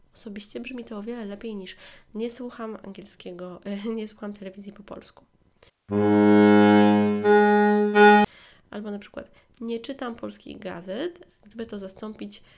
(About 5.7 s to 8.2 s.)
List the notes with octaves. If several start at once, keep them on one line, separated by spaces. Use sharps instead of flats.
G#2
G#3
G#3